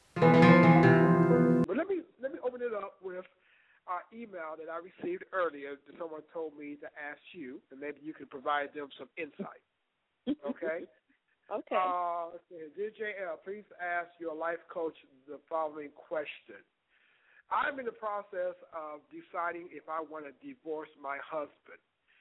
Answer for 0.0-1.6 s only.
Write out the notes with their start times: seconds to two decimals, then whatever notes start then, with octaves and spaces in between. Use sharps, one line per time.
0.16 F3
0.22 E3 B3
0.34 E3
0.42 F3
0.49 C5
0.63 E3
0.76 F4
0.83 C3
1.03 F3
1.30 B3